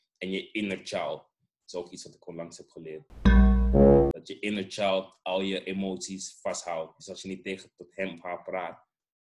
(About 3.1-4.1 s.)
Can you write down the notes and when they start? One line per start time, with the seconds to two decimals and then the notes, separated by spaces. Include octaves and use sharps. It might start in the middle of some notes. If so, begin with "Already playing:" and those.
3.25 A#1 G3
3.74 C#2